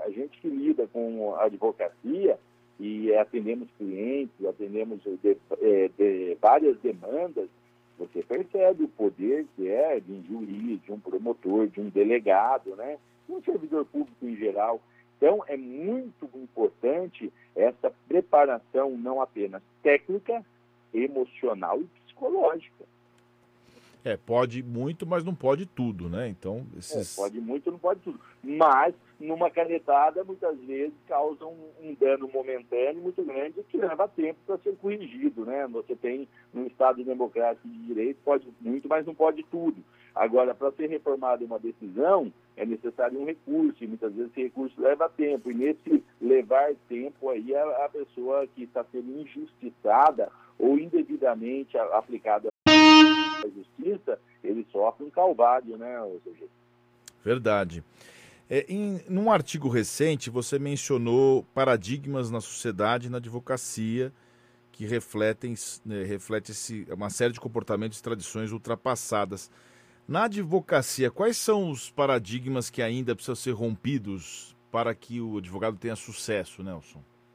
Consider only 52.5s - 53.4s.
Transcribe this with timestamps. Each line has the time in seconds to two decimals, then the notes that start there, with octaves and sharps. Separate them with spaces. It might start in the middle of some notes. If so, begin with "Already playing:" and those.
52.67 D#4